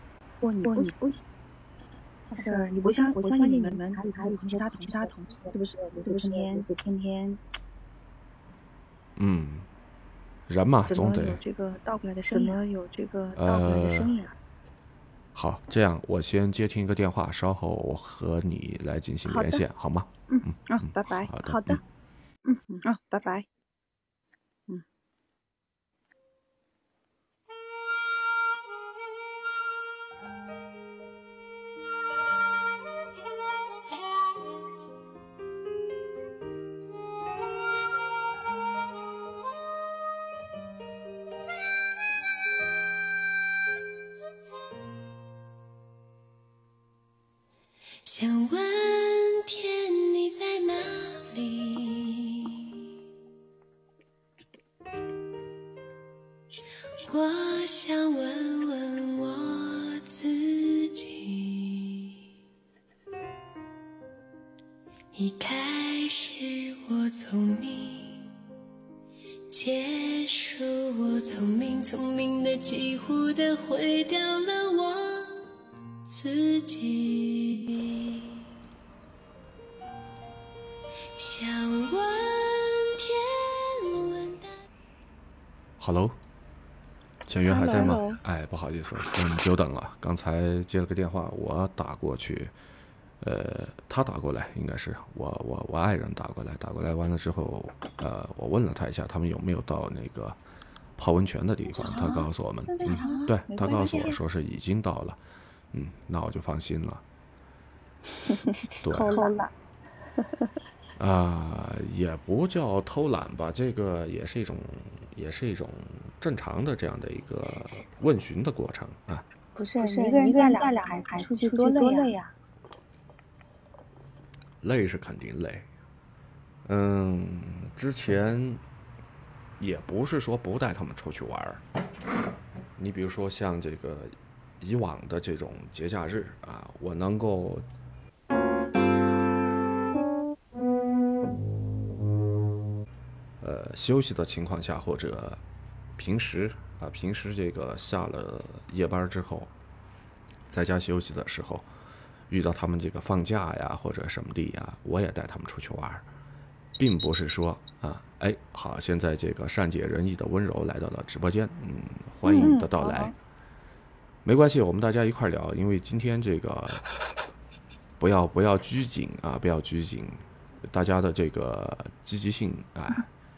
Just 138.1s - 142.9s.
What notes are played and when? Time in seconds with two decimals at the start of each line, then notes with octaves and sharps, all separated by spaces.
138.30 D2 A#3 C#4 F4
138.75 G2 C4 F4 A4
139.94 C#4 D4
140.56 B3
141.30 G#1
141.96 G#2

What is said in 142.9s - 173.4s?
呃休息的情况下或者。平时啊，平时这个下了夜班之后，在家休息的时候，遇到他们这个放假呀或者什么地呀，我也带他们出去玩，并不是说啊，哎，好，现在这个善解人意的温柔来到了直播间，嗯，欢迎你的到来，没关系，我们大家一块聊，因为今天这个不要不要拘谨啊，不要拘谨，大家的这个积极性啊，